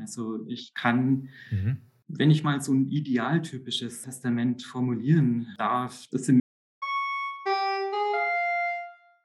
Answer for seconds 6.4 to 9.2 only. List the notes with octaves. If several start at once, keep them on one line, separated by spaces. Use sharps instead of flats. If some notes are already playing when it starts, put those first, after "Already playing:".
C#6
G4
G#4
F5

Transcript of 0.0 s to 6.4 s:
Also ich kann mhm wenn ich mal so ein idealtypisches Testament formulieren darf, das im